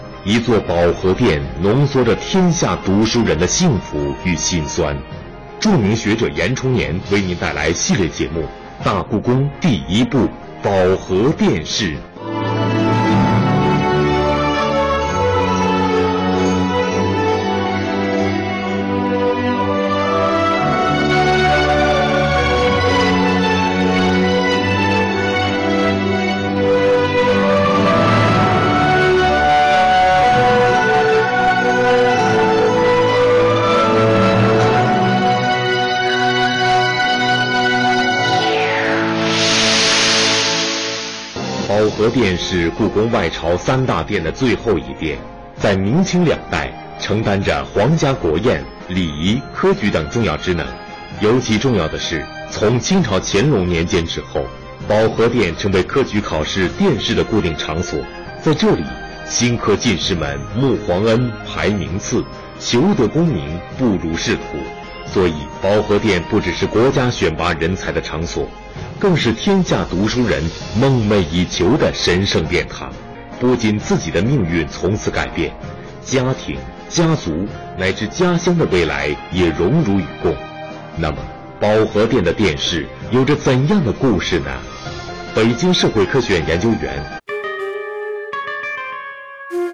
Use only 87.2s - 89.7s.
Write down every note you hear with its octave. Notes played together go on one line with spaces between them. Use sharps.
G#4 D5
G4 D#5
G4 D5
G#4
C#5
D5
D5
C5
C#5
F4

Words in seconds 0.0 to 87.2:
一座保和殿浓缩着天下读书人的幸福与辛酸。著名学者严崇年为您带来系列节目《大故宫第一部保和殿事》。保和殿是故宫外朝三大殿的最后一殿，在明清两代承担着皇家国宴、礼仪、科举等重要职能。尤其重要的是，从清朝乾隆年间之后，保和殿成为科举考试殿试的固定场所。在这里，新科进士们慕皇恩、排名次、求得功名、步入仕途。所以，保和殿不只是国家选拔人才的场所。更是天下读书人梦寐以求的神圣殿堂，不仅自己的命运从此改变，家庭、家族乃至家乡的未来也荣辱与共。那么，保和殿的殿试有着怎样的故事呢？北京社会科学院研究员、